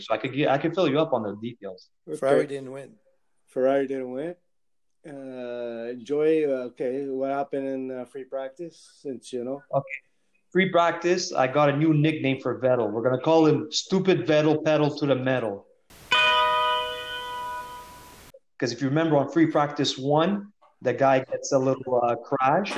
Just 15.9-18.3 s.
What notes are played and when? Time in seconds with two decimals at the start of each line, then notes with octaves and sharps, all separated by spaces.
16.12 B4 D#5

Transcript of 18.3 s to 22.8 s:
Because if you remember on free practice one, the guy gets a little uh, crash,